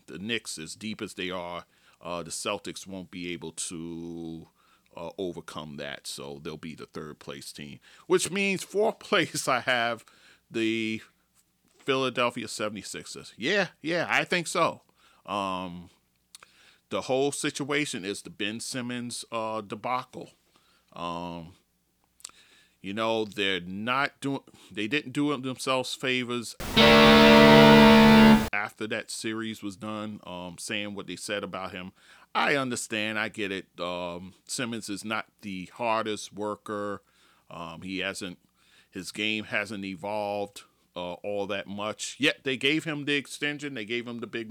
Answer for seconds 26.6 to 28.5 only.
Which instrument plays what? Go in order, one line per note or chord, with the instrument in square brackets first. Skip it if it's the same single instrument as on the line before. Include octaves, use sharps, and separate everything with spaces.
[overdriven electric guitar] A3 D4 [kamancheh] A#4 E5